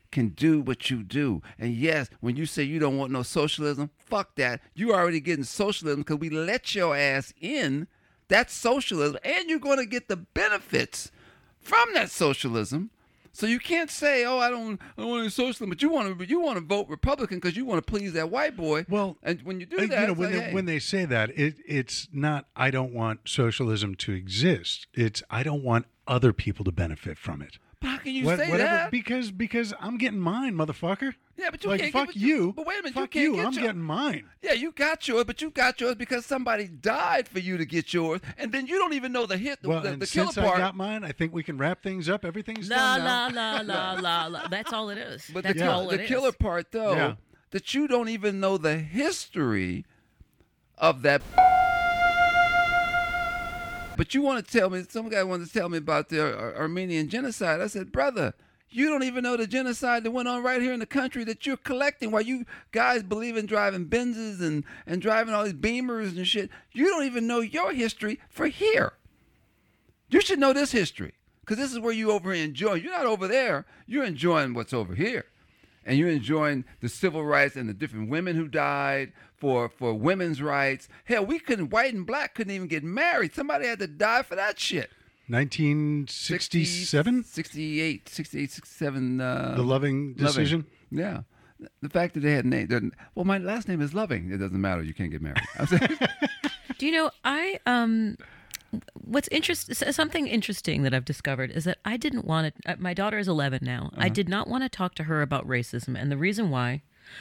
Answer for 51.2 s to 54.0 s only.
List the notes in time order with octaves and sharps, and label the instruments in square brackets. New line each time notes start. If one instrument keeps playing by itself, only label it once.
[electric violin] F5 [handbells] F#5